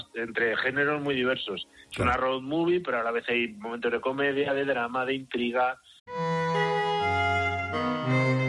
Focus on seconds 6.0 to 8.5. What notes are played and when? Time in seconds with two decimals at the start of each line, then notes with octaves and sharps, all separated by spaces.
6.11 E3 B4
6.55 G#4
7.00 F#2 F5
7.73 D#3 B3
8.04 C3 C5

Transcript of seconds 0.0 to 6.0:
entre géneros muy diversos. Es una road movie, pero a la vez hay momentos de comedia, de drama, de intriga,